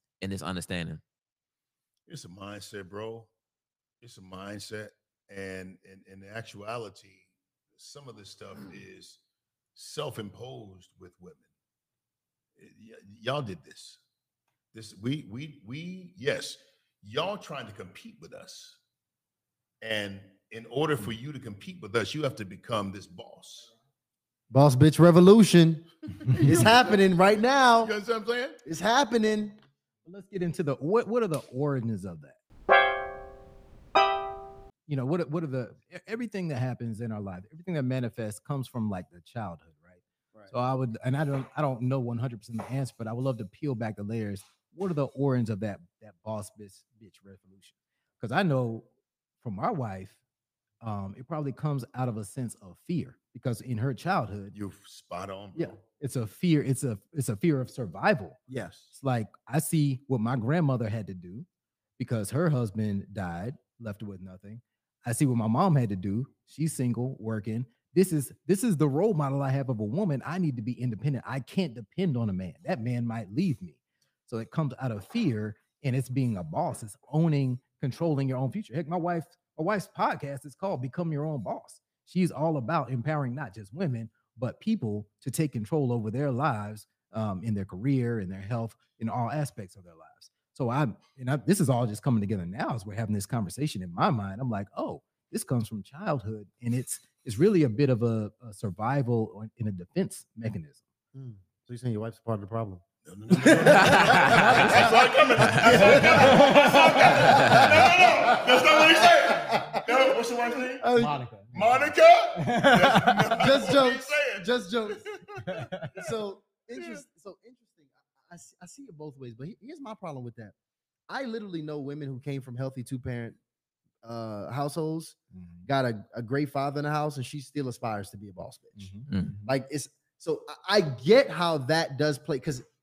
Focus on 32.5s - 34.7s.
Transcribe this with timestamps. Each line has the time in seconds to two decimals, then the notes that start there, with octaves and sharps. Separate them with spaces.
32.69 G4 C5 C#5 E5 F5 G5
33.95 G4 E5 G5 B5 D#6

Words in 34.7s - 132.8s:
you know what are- what are the everything that happens in our life everything that manifests comes from like the childhood right Right. so i would and i don't i don't know 100% the answer but i would love to peel back the layers what are the origins of that that boss bitch bitch revolution because i know from our wife um it probably comes out of a sense of fear because in her childhood You're spot on, bro. yeah it's a fear it's a it's a fear of survival Yes. it's like I see what my grandmother had to do because her husband died, left her with nothing. I see what my mom had to do. She's single, working. This is this is the role model I have of a woman. I need to be independent. I can't depend on a man. That man might leave me. So it comes out of fear and it's being a boss. It's owning, controlling your own future. Heck, my wife, my wife's podcast is called Become Your Own Boss. She's all about empowering not just women, but people to take control over their lives um, in their career, in their health, in all aspects of their lives. So I'm, and I, this is all just coming together now as we're having this conversation in my mind. I'm like, oh, this comes from childhood, and it's it's really a bit of a, a survival or in a defense mechanism. Hmm. So you're saying your wife's part of the problem? No, no, no, no. I saw it coming. I saw it coming. No, no, no. That's not what he said. No, what's the wife's name? Oh, Monica. Monica? That's Just jokes. He's saying. just jokes. so interesting. So interesting. I, I, see, I see it both ways, but here's my problem with that. I literally know women who came from healthy two parent uh, households, Mhm. got a, a great father in the house, and she still aspires to be a boss bitch. Mhm. Mm. Mhm. Like it's so I- I get how that does play because